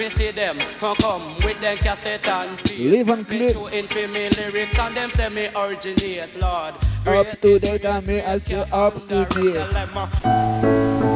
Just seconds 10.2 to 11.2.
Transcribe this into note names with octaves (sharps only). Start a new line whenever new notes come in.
A2 F#5
A3 C#4 E4
A2 A4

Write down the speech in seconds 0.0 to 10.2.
Me see them come come with them cassette and tape. Live and Me clip. tune in for me lyrics and them say me originate, Lord. Up to date and me I say up to date. Uh,